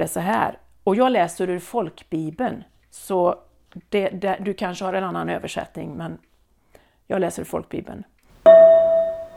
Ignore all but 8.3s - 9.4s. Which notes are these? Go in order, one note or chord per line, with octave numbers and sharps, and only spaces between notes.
E5